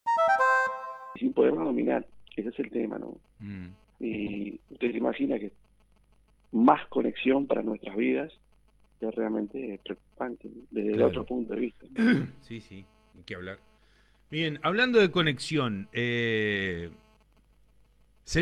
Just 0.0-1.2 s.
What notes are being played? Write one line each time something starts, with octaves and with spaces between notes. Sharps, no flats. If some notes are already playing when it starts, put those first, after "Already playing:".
A#5
E5
G5
C5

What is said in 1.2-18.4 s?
sin poderlo dominar. Ese es el tema, ¿no? Mm. Y usted se imagina que más conexión para nuestras vidas es realmente preocupante desde Claro. otro punto de vista. Sí, sí, hay que hablar. Bien, hablando de conexión, eh, ¿se